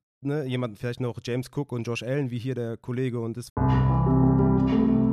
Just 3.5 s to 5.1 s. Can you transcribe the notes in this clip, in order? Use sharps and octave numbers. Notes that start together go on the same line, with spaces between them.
C2
C2
E3
C3
G3
G3
C3
A3
C3